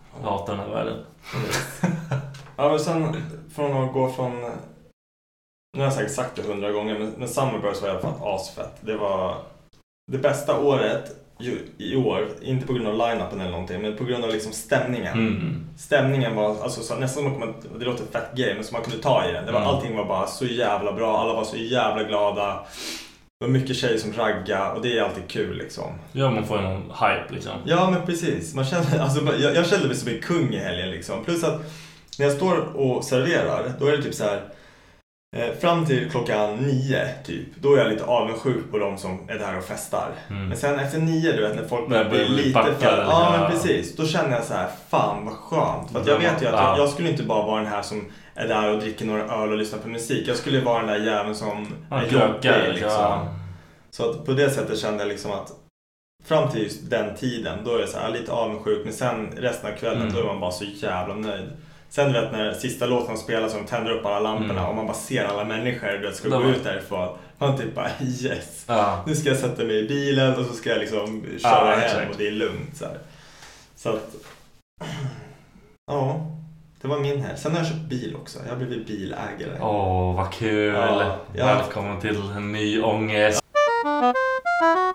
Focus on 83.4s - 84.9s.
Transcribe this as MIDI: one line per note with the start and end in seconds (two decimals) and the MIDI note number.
83.55 83.67 74
83.67 83.82 70
83.84 84.00 62
84.00 84.11 59
84.14 84.38 72
84.45 84.60 77
84.61 84.74 64
84.75 84.90 66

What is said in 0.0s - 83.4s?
Jag hatar den här världen. Ja men sen från att gå från Nu har jag säkert sagt det hundra gånger men, men Summerburst var i alla fall asfett. Det var det bästa året i år. Inte på grund av line-upen eller någonting men på grund av liksom stämningen. Mm. Stämningen var alltså, så, nästan som att man, det låter fett gay men som man kunde ta i den. Det var, Mm. Allting var bara så jävla bra. Alla var så jävla glada. Det var mycket tjejer som ragga och det är alltid kul liksom. Ja, man får en hype liksom. Ja men precis. Man känner, alltså, jag, jag kände mig som en kung i helgen liksom. Plus att när jag står och serverar, då är det typ så här. Eh, fram till klockan nio typ, då är jag lite avundsjuk på de som är där och festar. Mm. Men sen efter nio, du vet när folk Börjar bli lite för... Ja men precis. Då känner jag så här, fan vad skönt. För jag vet ju att Ja. jag, jag skulle inte bara vara den här som är där och dricker några öl och lyssnar på musik. Jag skulle vara den där jäveln som är jobbig liksom. ja. Så att på det sättet kände jag liksom att fram till just den tiden, då är det så här, lite avundsjuk. Men sen resten av kvällen, Mm. då är man bara så jävla nöjd. Sen du vet när sista låten spelas och de tänder upp alla lamporna Mm. och man bara ser alla människor du vet, ska Då gå ut därifrån. Man typ bara yes. Ja. Nu ska jag sätta mig i bilen och så ska jag liksom köra Ja, hem exakt. och det är lugnt. Så, här. så att... Ja, det var min helg. Sen har jag köpt bil också. Jag har blivit bilägare. Åh, vad kul. Ja, ja. Välkommen till en ny ångest.